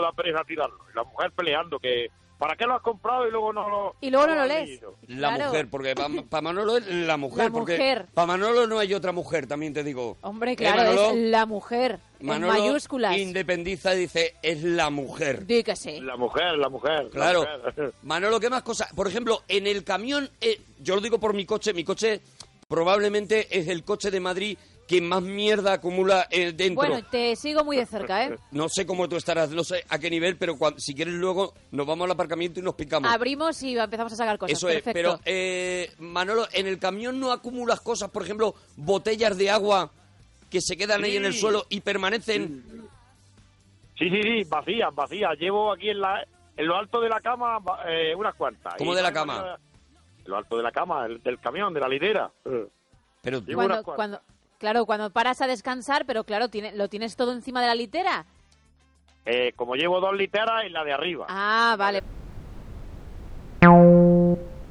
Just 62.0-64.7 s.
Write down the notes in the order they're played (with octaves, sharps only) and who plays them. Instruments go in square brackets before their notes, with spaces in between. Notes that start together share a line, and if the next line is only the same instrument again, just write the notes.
[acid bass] F3